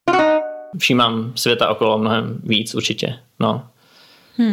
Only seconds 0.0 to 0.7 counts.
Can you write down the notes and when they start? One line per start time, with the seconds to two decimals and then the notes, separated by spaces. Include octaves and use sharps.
0.08 F4
0.13 F#4
0.19 D#4